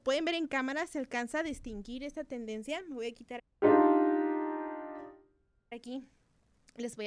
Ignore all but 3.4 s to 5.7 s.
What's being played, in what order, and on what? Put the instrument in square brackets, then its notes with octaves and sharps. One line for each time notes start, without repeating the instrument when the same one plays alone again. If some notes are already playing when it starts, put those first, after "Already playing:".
[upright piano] D4 D#4 F4 G4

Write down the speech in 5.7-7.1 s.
aquí. Les voy